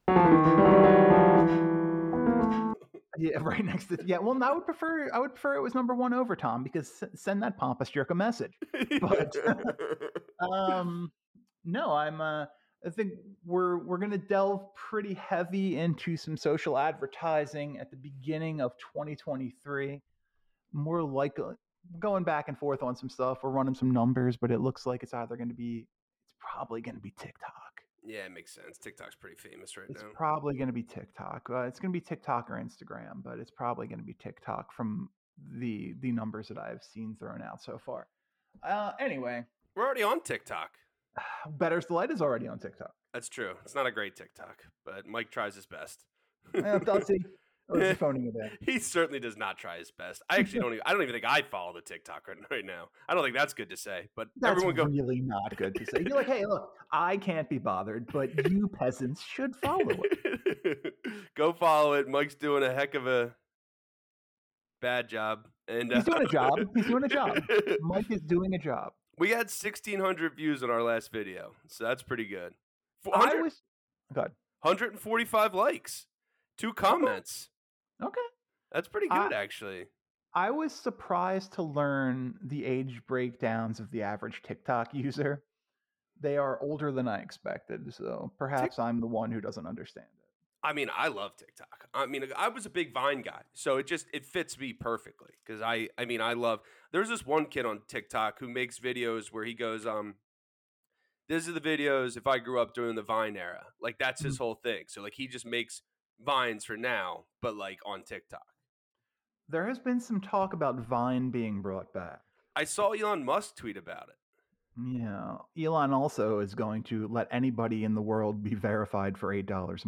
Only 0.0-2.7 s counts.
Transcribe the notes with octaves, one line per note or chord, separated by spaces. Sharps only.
F#3
F3
E3
D#3
E3
G3
F#3
G3
F#3
F3
E3
B3
A#3
A3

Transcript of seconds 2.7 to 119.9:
Yeah, right next to. Yeah. Well, I would prefer. I would prefer it was number one over Tom because send that pompous jerk a message. But- um no i'm uh i think we're we're gonna delve pretty heavy into some social advertising at the beginning of 2023 more likely going back and forth on some stuff we're running some numbers but it looks like it's either going to be it's probably going to be tiktok yeah, it makes sense. TikTok's pretty famous right it's now. It's probably going to be tiktok uh, it's going to be tiktok or instagram but it's probably going to be tiktok from the the numbers that i've seen thrown out so far uh anyway We're already on TikTok. better's delight is already on tiktok That's true. It's not a great TikTok, but Mike tries his best. He? Or is he phoning it in? He certainly does not try his best. I actually don't. Even, I don't even think I follow the TikTok right, right now. I don't think that's good to say. But That's everyone go. really not good to say. You're like, hey, look, I can't be bothered, but you peasants should follow it. go follow it. Mike's doing a heck of a bad job, and He's uh, doing a job. He's doing a job. Mike is doing a job. We had sixteen hundred views on our last video, so that's pretty good. I 100, was good. 145 likes, two comments. Okay. That's pretty I- good, actually. I was surprised to learn the age breakdowns of the average TikTok user. They are older than I expected, so perhaps I'm the one who doesn't understand it. I mean, I love TikTok. I mean, I was a big Vine guy, so it just it fits me perfectly because I I mean, I love. There's this one kid on TikTok who makes videos where he goes, um, "These are the videos if I grew up during the Vine era." Like that's his whole thing. So like he just makes vines for now, but like on TikTok. There has been some talk about Vine being brought back. I saw Elon Musk tweet about it. Yeah. Elon also is going to let anybody in the world be verified for $8 a